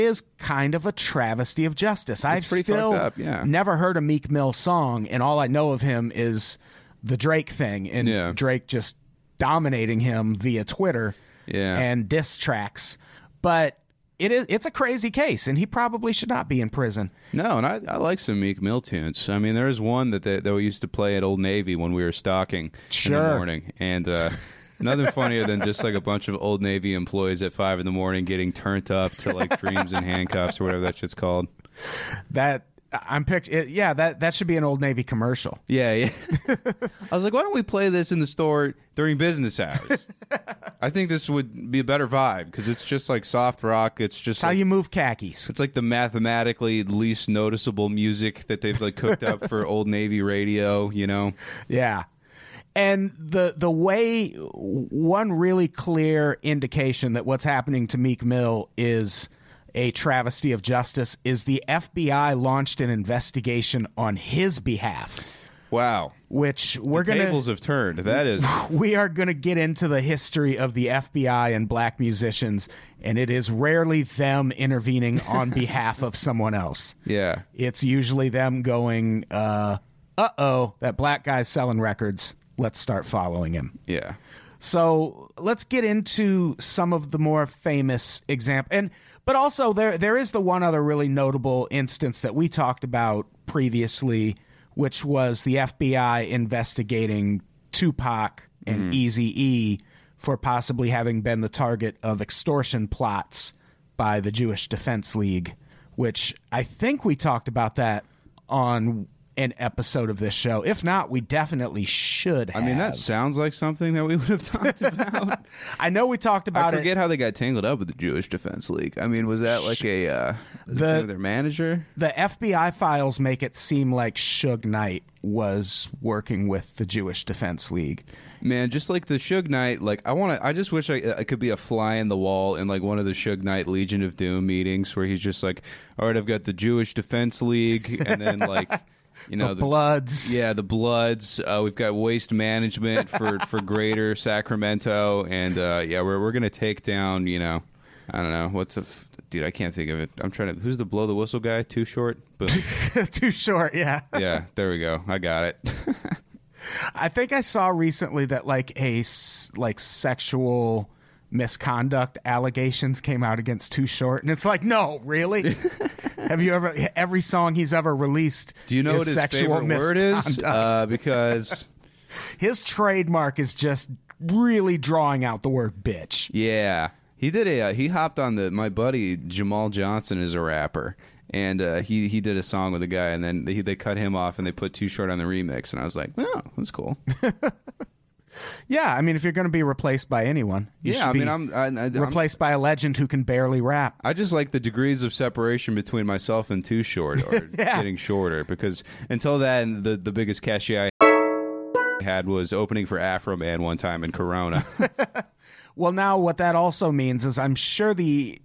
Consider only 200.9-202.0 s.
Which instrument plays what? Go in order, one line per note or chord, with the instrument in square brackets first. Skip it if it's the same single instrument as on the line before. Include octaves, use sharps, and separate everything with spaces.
[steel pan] D#4 A4 C#5 E5 C#6 E6
B4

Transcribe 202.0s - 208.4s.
had was opening for Afroman one time in Corona. Well, now what that also means is I'm sure the